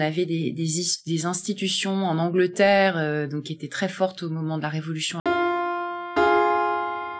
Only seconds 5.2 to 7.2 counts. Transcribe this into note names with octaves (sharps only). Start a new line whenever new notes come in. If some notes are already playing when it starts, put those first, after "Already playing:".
F4
F4 G#4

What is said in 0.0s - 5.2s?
avait des, des, institutions en Angleterre, euh, donc qui étaient très fortes au moment de la révolution